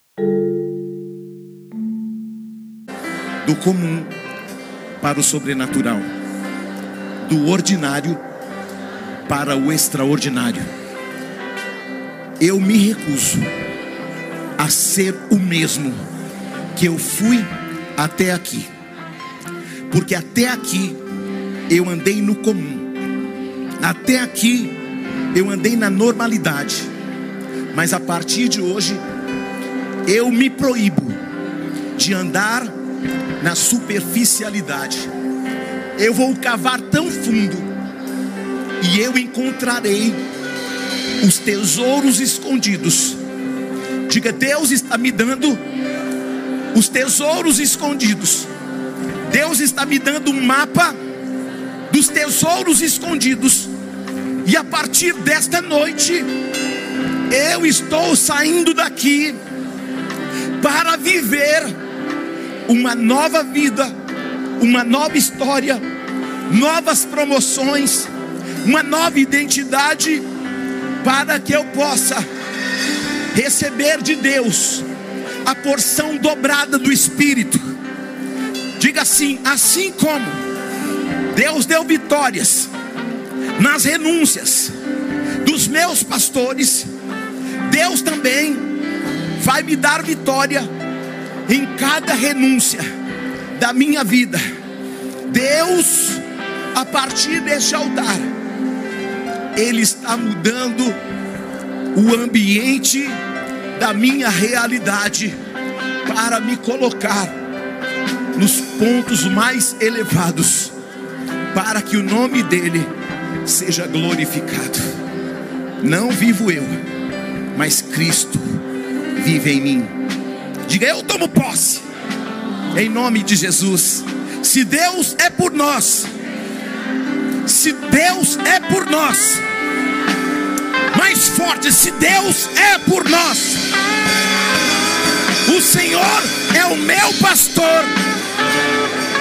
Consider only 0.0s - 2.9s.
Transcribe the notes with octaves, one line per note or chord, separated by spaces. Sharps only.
D3 G3 F4 G#4 A4
A3